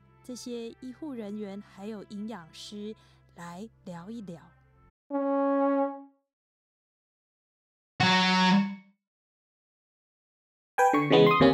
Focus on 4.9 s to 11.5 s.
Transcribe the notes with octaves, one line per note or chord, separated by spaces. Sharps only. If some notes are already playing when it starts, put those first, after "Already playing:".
C#4
F#3 F#4
B4 G5 G#5
D3 C#6
C#3 E3 G#3 B3
C6 D#6
D#2 C3 A#3 C#4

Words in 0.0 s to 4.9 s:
这些医护人员还有营养师来聊一聊。